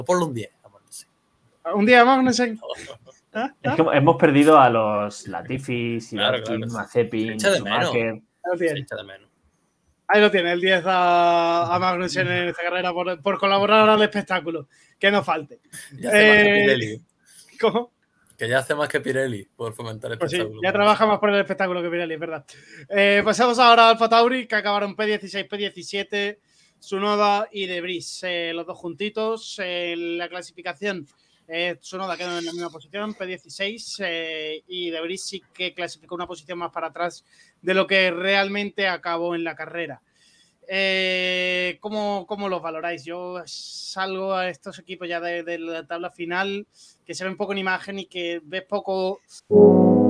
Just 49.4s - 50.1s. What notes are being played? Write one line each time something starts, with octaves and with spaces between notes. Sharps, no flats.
G#2 F#3 G#3 B3 G#4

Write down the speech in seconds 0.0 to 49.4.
Ponlo un 10. vamos, no sé. Un día más, no sé. ¿Ah? Es que hemos perdido a los Latifis, Claro, claro. Mazepin, Se echa de menos. Schumacher. Ahí lo Se tiene. echa de menos. Ahí lo tiene, el 10 a, a Magnussen en esta carrera por, por colaborar al espectáculo. Que no falte. Ya Eh. ¿Cómo? Que ya hace más que Pirelli por fomentar el Pues sí, espectáculo. ya trabaja más por el espectáculo que Pirelli, es verdad. Eh, pasamos ahora al Alfa Tauri, que acabaron P16, P17, Sunoda y Debris, eh, los dos juntitos. En la clasificación, eh, Sunoda quedó en la misma posición, P16, eh, y Debris sí que clasificó una posición más para atrás de lo que realmente acabó en la carrera. Eh, ¿cómo, cómo los valoráis? Yo salgo a estos equipos ya de, la tabla final que se ven poco en imagen y que ves poco